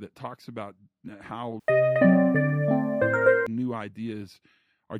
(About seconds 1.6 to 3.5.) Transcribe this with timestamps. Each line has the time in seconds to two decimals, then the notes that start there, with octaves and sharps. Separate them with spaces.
1.68 C3 D#5
1.96 D#5
2.01 F#3 C4 D5
2.34 D3 D5
2.68 A3 C4
3.01 A2 C5
3.13 A#4
3.26 C5